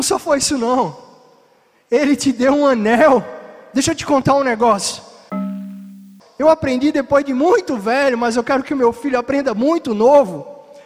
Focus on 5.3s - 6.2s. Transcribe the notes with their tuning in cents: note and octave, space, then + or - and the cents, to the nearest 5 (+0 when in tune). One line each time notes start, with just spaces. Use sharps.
G3 +0 C4 +0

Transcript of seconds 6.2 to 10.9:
Eu aprendi depois de muito velho, mas eu quero que o meu filho aprenda muito novo.